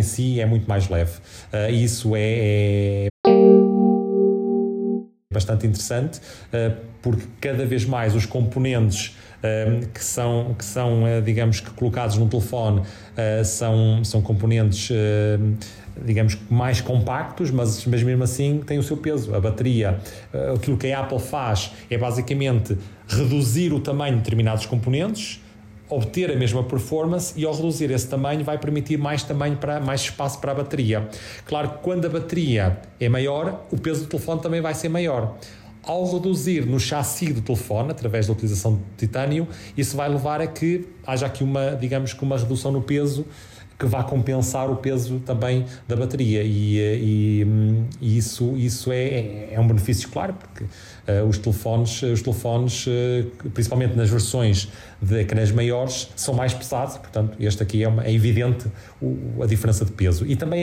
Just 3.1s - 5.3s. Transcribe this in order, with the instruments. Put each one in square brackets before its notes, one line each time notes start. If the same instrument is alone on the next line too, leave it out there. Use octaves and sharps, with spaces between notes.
[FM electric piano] G3 A#3 G4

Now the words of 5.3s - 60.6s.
bastante interessante, porque cada vez mais os componentes Ehm, que são, que são eh, digamos que colocados no telefone, eh, são, são componentes ehm, digamos mais compactos, mas, mas mesmo assim tem o seu peso. A bateria, eh, aquilo que a Apple faz é basicamente reduzir o tamanho de determinados componentes, obter a mesma performance e ao reduzir esse tamanho vai permitir mais tamanho para mais espaço para a bateria. Claro que quando a bateria é maior, o peso do telefone também vai ser maior ao reduzir no chassi do telefone, através da utilização de titânio, isso vai levar a que haja aqui uma, digamos que uma redução no peso que vá compensar o peso também da bateria e, e, e isso, isso é, é um benefício claro porque uh, os telefones, os telefones uh, principalmente nas versões de ecrãs maiores, são mais pesados, portanto, este aqui é, uma, é evidente o, a diferença de peso. E também